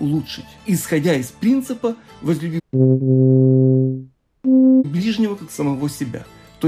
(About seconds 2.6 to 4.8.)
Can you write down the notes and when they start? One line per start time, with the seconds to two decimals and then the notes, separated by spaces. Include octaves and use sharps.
2.74 C3
3.01 C3
4.46 C4